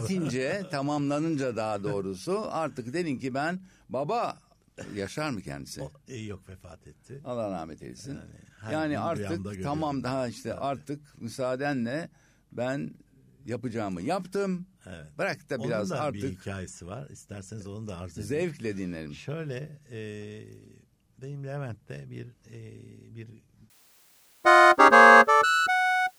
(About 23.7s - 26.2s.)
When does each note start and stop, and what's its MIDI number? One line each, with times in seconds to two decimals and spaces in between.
24.46 24.71 65
24.46 24.71 75
24.46 24.71 78
24.79 24.88 61
24.79 24.88 63
24.79 24.88 67
24.79 24.88 68
24.79 24.88 73
24.92 25.21 58
24.92 25.21 68
24.92 25.21 72
24.92 25.21 73
25.28 25.41 69
25.28 25.41 74
25.43 25.66 88
25.43 25.66 90
25.68 26.06 78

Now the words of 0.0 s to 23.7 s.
bitince, tamamlanınca daha doğrusu artık dedin ki ben baba yaşar mı kendisi? O, e, yok vefat etti. Allah rahmet eylesin. Yani Yani, artık tamam daha işte artık müsaadenle ben yapacağımı yaptım. Evet. Bırak da Onun biraz da bir artık hikayesi var. İsterseniz onu da arz edeyim. zevkle dinlerim. Şöyle e, benim Levent'te bir e, bir